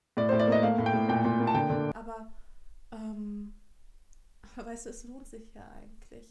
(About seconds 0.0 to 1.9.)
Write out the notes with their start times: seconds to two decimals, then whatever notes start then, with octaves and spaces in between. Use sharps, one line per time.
0.17 A2 D5
0.29 A2 C5
0.40 D5
0.48 A#3 D#5
0.63 A3 F5
0.78 A2
0.86 G5
0.93 A2
1.09 A#2 G5
1.25 A#2
1.40 A#3
1.47 A5
1.54 D3 G5
1.70 D3